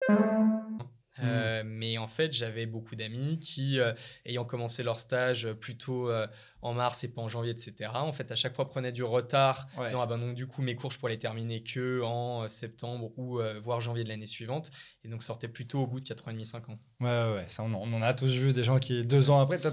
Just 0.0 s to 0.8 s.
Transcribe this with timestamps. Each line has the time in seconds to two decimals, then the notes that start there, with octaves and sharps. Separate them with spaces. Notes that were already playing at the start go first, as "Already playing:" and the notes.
0.02 C5
0.09 G#3
0.16 A3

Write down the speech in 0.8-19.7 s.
Hein. Euh, mm. mais en fait, j'avais beaucoup d'amis qui, euh, ayant commencé leur stage plutôt euh, en mars et pas en janvier, etc., en fait, à chaque fois prenaient du retard. Non, ah ben donc, du coup, mes cours, je pourrais les terminer que en septembre ou voire janvier de l'année suivante. Et donc, sortaient plutôt au bout de 4 ans et demi, 5 ans. Ouais, ouais, ça, on, en a tous vu des gens qui, deux ans après, toi,